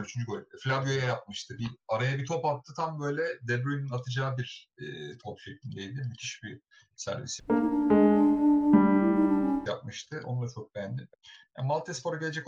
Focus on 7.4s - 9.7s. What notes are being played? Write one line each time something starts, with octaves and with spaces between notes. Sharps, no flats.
A#3 D4
D#4
D4
G#3
G3
E4
D#4
D4
C#4